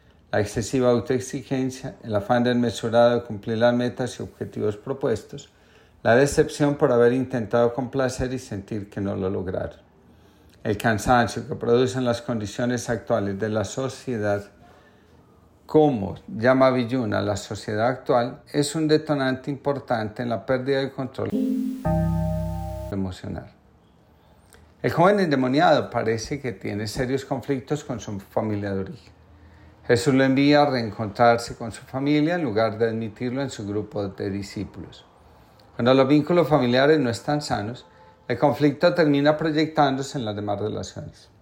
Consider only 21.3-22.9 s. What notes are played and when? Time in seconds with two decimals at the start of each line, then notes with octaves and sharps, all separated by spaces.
21.32 G#3 A3 C4
21.85 C2 G2 E3 D#5 G5 A5